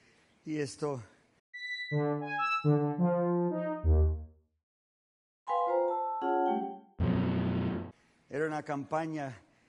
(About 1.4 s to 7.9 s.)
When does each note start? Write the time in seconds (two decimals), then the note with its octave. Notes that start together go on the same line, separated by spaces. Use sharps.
1.53 B6
1.91 D3
2.21 G#5
2.38 E6
2.64 D3
2.77 D3
2.98 F3
3.50 D#4
3.83 D#2
5.47 B4 F5 G5 G#5 B5 C6
5.67 F4 C5 A#5
5.88 A5 E6
6.21 C#4 F4 G#4 C#5 F#5 A5
6.46 G3 A3 G4 G5
7.00 F#2 B2 F3 F#3